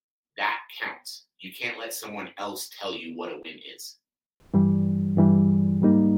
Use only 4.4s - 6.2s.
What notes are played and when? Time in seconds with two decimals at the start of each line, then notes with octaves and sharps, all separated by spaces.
4.54 G2 E3 G3
5.17 G2 E3 G3
5.82 G#2 G3 A#3 D#4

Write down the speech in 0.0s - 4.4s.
that counts. You can't let someone else tell you what a win is.